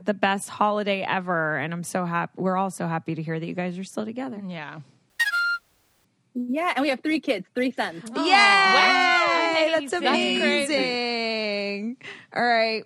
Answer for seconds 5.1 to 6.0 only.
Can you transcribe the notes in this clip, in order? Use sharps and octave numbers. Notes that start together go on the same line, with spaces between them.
A#6
G#6
F6